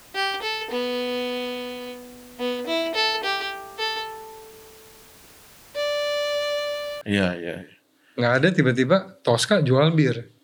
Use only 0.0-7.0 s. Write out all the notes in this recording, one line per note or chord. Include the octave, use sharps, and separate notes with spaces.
G4
A4
B3
B3
E4
A4
G4
A4
D5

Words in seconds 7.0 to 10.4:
Iya, iya. Nggak ada tiba-tiba Tosca jual bir.